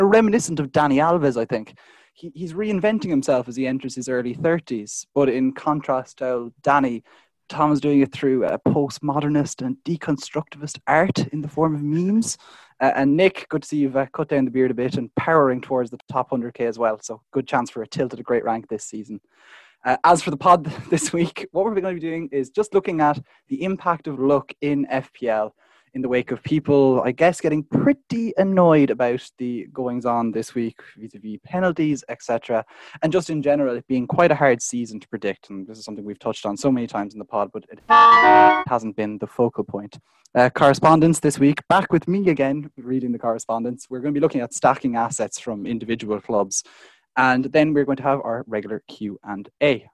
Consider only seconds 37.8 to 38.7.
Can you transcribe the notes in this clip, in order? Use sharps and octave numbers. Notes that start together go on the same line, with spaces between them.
A#3 A5
B5
D#4 F#4
C#6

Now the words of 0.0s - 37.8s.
of reminiscent of Dani Alves, I think. He, he's reinventing himself as he enters his early 30s, but in contrast to Dani, Tom's doing it through a postmodernist and deconstructivist art in the form of memes. Uh, and Nick, good to see you've uh, cut down the beard a bit and powering towards the top 100k as well. So good chance for a tilt at a great rank this season. Uh, as for the pod this week, what we're going to be doing is just looking at the impact of luck in FPL in the wake of people, I guess, getting pretty annoyed about the goings on this week vis-a-vis penalties, etc., and just in general, it being quite a hard season to predict. And this is something we've touched on so many times in the pod, but it